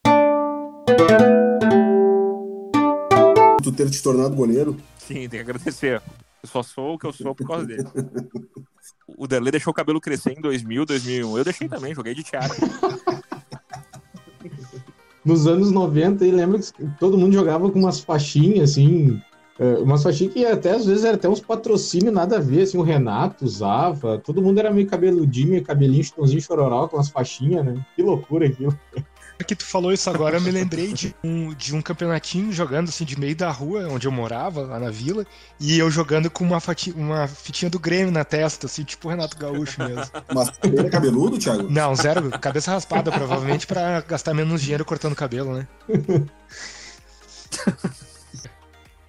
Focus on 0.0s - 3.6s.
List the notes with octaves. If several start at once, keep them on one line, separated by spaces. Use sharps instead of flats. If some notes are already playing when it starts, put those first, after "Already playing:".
D4
B3
E3
A3
B3
A3
G3
D4
G4
E4
A4